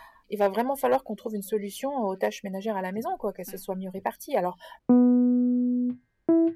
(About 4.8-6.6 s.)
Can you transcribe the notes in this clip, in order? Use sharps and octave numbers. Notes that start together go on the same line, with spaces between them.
B3
E4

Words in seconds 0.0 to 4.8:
il va vraiment falloir qu'on trouve une solution aux tâches ménagères à la maison, quoi, qu'elles se soient mieux réparties. Alors,